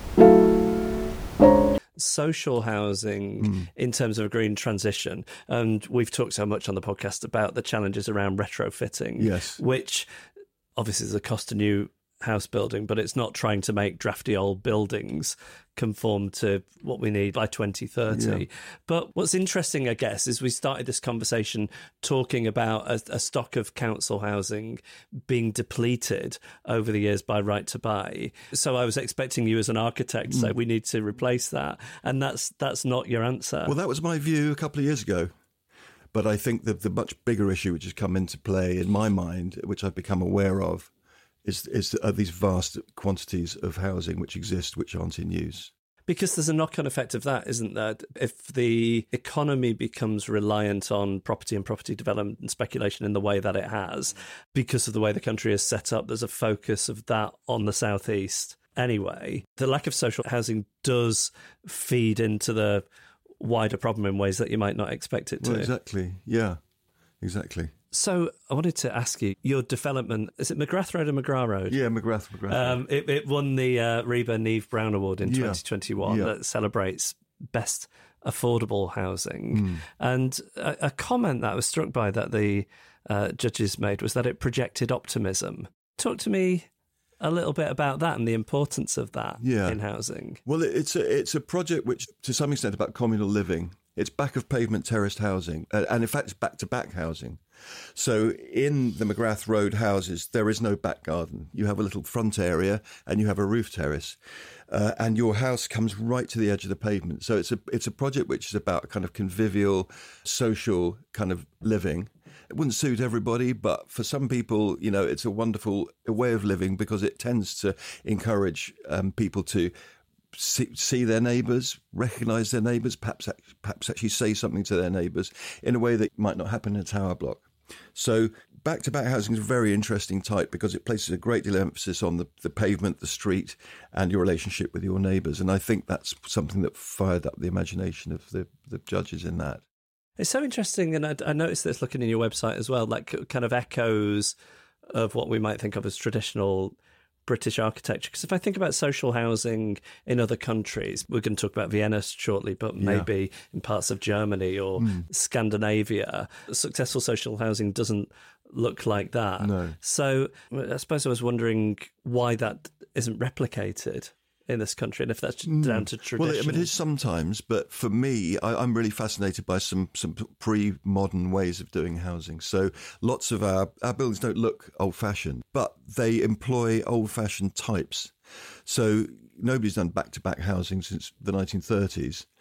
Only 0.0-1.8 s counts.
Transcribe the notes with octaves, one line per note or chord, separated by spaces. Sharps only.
F#3 A3 E4 F#4 A4 F5
C#2 D4 C5 C#5 A#5